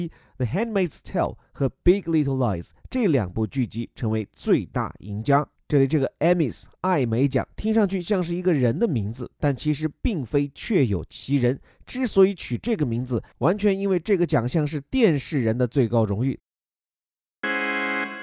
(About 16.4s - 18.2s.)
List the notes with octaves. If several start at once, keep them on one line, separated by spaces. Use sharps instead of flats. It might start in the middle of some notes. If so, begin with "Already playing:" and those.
G#3 C#4 E4 G#4 C5 F#5